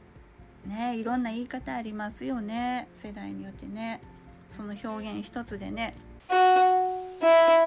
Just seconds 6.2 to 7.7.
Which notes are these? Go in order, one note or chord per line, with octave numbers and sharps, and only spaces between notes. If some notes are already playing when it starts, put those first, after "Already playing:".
F#4
E4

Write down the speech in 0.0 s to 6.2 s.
ねいろんな言い方ありますよね世代によってねその表現一つでね